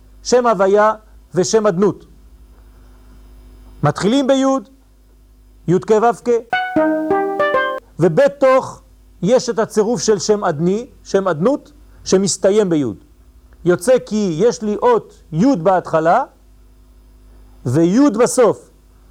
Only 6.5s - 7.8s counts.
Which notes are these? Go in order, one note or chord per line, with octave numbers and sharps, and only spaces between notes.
F#5
D#4
G4
D5
C5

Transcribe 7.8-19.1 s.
ובתוך יש את הצירוף של שם אדני, שם אדנות, שמסתיים בי'. יוצא כי יש לי אות י' בהתחלה וי' בסוף,